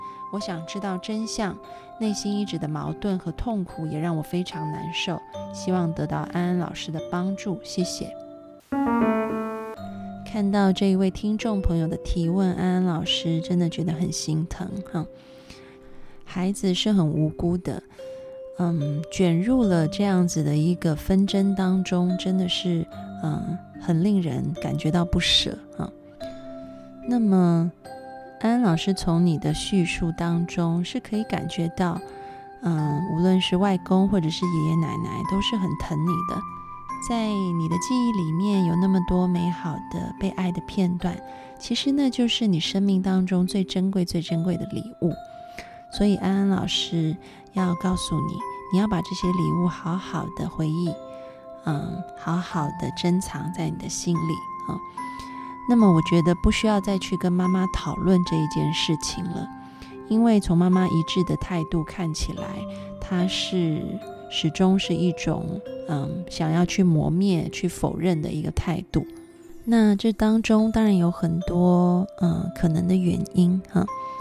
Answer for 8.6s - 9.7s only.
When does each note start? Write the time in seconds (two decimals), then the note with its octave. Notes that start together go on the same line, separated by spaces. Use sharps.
8.72 C#4
8.86 A#3
9.01 A3
9.30 A3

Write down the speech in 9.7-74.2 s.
看到这一位听众朋友的提问，安安老师真的觉得很心疼哈。孩子是很无辜的，嗯，卷入了这样子的一个纷争当中，真的是嗯。很令人感觉到不舍啊。那么，安安老师从你的叙述当中是可以感觉到，嗯，无论是外公或者是爷爷奶奶都是很疼你的。在你的记忆里面有那么多美好的被爱的片段，其实那就是你生命当中最珍贵、最珍贵的礼物。所以，安安老师要告诉你，你要把这些礼物好好的回忆。嗯，好好的珍藏在你的心里啊。那么，我觉得不需要再去跟妈妈讨论这一件事情了，因为从妈妈一致的态度看起来，她是始终是一种嗯想要去磨灭、去否认的一个态度。那这当中当然有很多嗯可能的原因哈，